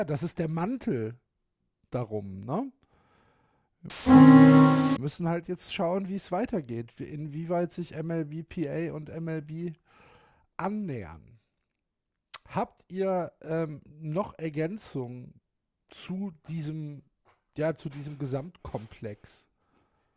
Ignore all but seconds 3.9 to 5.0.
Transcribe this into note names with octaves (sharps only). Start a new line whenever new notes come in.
B2 D#3 C4 C#4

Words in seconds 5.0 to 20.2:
müssen halt jetzt schauen, wie es weitergeht, inwieweit sich MLB PA und MLB annähern. Habt ihr ähm, noch Ergänzungen zu diesem, ja, zu diesem Gesamtkomplex?